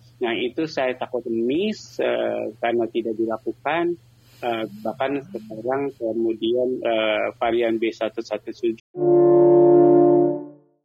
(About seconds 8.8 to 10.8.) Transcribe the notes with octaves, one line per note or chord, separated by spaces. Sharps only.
D3 F#3 D4 F4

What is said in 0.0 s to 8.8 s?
Nah itu saya takut miss uh, karena tidak dilakukan. Uh, bahkan sekarang kemudian uh, varian B117